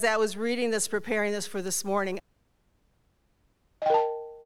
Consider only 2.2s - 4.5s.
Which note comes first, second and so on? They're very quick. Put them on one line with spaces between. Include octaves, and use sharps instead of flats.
D#5 G5 A#4 A5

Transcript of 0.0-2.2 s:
I was reading this, preparing this for this morning,